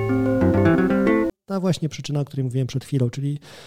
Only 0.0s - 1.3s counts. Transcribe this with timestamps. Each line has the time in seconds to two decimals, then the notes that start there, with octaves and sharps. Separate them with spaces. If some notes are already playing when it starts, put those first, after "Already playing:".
Already playing: A2 G4
0.09 C4
0.26 C5
0.41 F#2 E4
0.54 G2 G4
0.65 E3
0.74 F#3 C4
0.90 G3 C5
1.06 A3 E4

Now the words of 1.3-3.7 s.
ta właśnie przyczyna, o której mówiłem przed chwilą, czyli